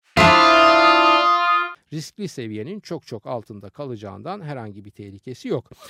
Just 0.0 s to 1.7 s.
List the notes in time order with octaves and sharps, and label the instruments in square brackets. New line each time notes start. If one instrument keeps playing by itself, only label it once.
[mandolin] D4 E4 [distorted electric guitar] F4 [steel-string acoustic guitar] C5 E5 [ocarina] D#6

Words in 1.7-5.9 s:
riskli seviyenin çok çok altında kalacağından herhangi bir tehlikesi yok.